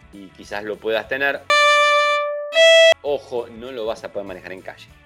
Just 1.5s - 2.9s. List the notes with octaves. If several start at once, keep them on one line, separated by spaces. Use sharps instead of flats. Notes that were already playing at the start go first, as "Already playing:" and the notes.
Already playing: D5
E5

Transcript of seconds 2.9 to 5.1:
Ojo, no lo vas a poder manejar en calle.